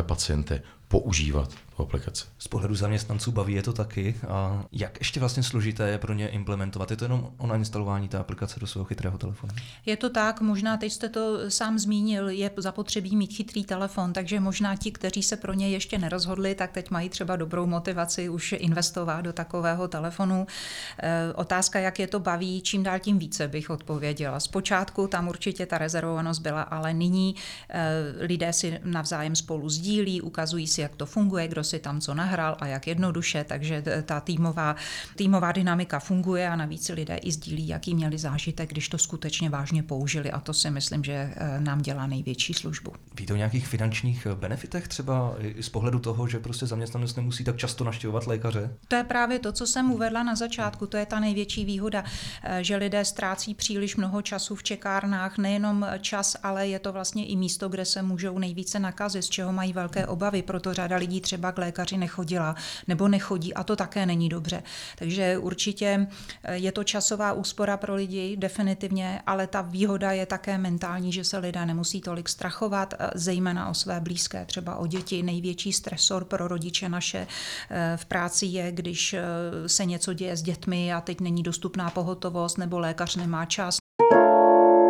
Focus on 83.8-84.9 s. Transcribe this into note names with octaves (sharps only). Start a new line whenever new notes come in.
A#4
A3 D4 F4 C#5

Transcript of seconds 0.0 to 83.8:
pacienty používat aplikaci. Z pohledu zaměstnanců baví je to taky. A jak ještě vlastně složité je pro ně implementovat? Je to jenom o nainstalování té aplikace do svého chytrého telefonu? Je to tak, možná teď jste to sám zmínil, je zapotřebí mít chytrý telefon, takže možná ti, kteří se pro ně ještě nerozhodli, tak teď mají třeba dobrou motivaci už investovat do takového telefonu. E, otázka, jak je to baví, čím dál tím více bych odpověděla. Zpočátku tam určitě ta rezervovanost byla, ale nyní e, lidé si navzájem spolu sdílí, ukazují si, jak to funguje, kdo si tam co nahrál a jak jednoduše, takže ta týmová, týmová dynamika funguje a navíc lidé i sdílí, jaký měli zážitek, když to skutečně vážně použili a to si myslím, že eh, nám dělá největší službu. Víte o nějakých finančních eh, benefitech třeba i z pohledu toho, že prostě zaměstnanec nemusí tak často naštěvovat lékaře? To je právě to, co jsem uvedla na začátku, to je ta největší výhoda, eh, že lidé ztrácí příliš mnoho času v čekárnách, nejenom čas, ale je to vlastně i místo, kde se můžou nejvíce nakazit, z čeho mají velké obavy, proto řada lidí třeba k lékaři nechodila nebo nechodí a to také není dobře. Takže určitě eh, je to časová úspora pro lidi, definitivně, ale ta výhoda je také mentální, že se lidé nemusí tolik strachovat, eh, zejména o své blízké, třeba o děti. Největší stresor pro rodiče naše eh, v práci je, když se něco děje s dětmi a teď není dostupná pohotovost, nebo lékař nemá čas,